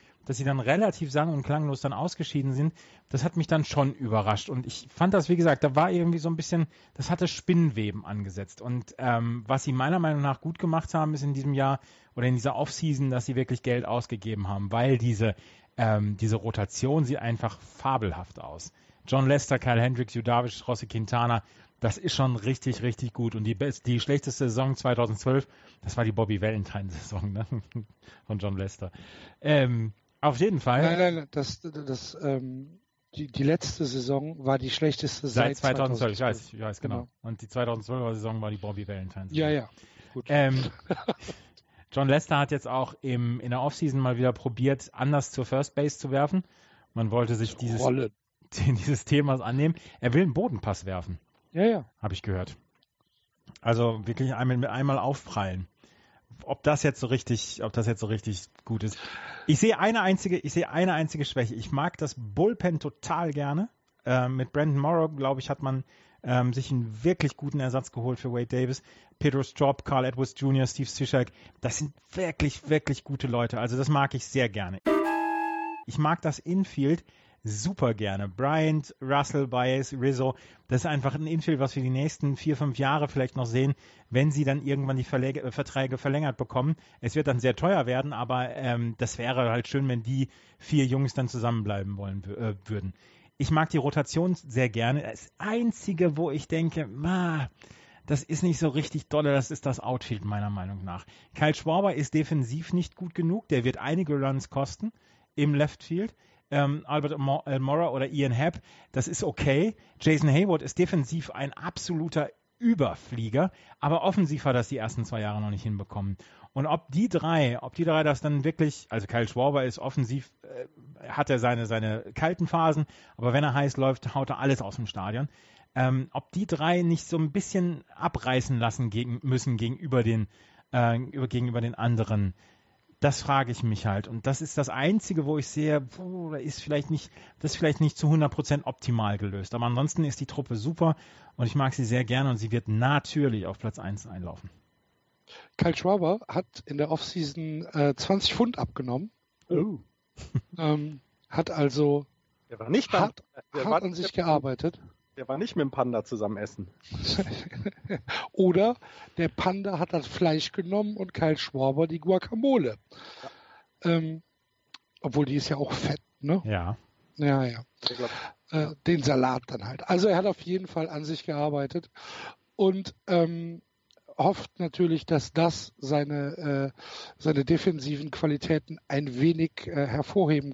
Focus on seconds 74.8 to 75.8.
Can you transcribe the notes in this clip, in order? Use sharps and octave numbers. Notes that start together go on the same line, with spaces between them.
D#4 E4 G4 D#5
G#5 A5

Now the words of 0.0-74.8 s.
dass sie dann relativ sang- und klanglos dann ausgeschieden sind, das hat mich dann schon überrascht. Und ich fand das, wie gesagt, da war irgendwie so ein bisschen, das hatte Spinnweben angesetzt. Und ähm, was sie meiner Meinung nach gut gemacht haben, ist in diesem Jahr oder in dieser Offseason, dass sie wirklich Geld ausgegeben haben, weil diese ähm, diese Rotation sieht einfach fabelhaft aus. John Lester, Kyle Hendricks, Judavic, Rossi Quintana, das ist schon richtig, richtig gut. Und die, best, die schlechteste Saison 2012, das war die Bobby Valentine-Saison ne? von John Lester. Ähm, auf jeden Fall. Nein, nein, nein das, das, ähm, die, die letzte Saison war die schlechteste seit, seit 2012. 2012. Ich weiß, ich weiß genau. genau. Und die 2012er Saison war die Bobby Valentine. -Saison. Ja, ja. Gut. Ähm, John Lester hat jetzt auch im, in der Offseason mal wieder probiert, anders zur First Base zu werfen. Man wollte sich dieses, dieses Themas annehmen. Er will einen Bodenpass werfen. Ja, ja. Habe ich gehört. Also wirklich einmal einmal aufprallen. Ob das jetzt so richtig, ob das jetzt so richtig gut ist. Ich sehe eine einzige, ich sehe eine einzige Schwäche. Ich mag das Bullpen total gerne. Äh, mit Brandon Morrow, glaube ich, hat man ähm, sich einen wirklich guten Ersatz geholt für Wade Davis. Pedro Strop, Carl Edwards Jr., Steve Stishak, das sind wirklich, wirklich gute Leute. Also das mag ich sehr gerne.